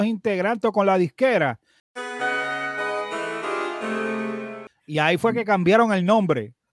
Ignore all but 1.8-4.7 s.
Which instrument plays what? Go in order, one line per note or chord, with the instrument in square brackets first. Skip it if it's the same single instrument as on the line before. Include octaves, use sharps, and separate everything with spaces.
[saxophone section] B3 G#4 B4
C#3 D#5 F#5
G#3 B4 D#5
E3 A3
D4 F4 G4 G#4 D#5
C3 G#3 A3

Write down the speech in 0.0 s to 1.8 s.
integrantes con la disquera.